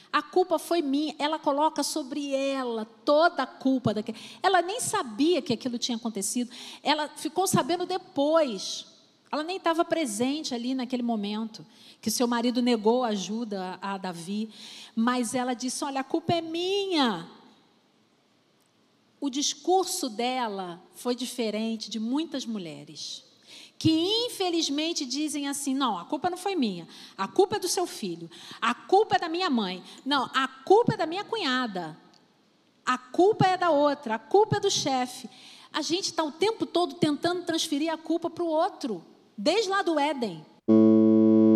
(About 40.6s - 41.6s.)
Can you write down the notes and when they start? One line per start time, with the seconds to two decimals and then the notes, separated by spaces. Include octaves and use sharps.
40.69 A2